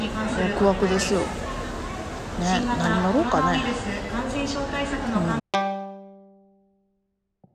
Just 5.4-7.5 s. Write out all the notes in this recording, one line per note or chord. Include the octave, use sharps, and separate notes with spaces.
G3 G4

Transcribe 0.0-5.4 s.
クワクですよ。ね何乗ろうかね、うん、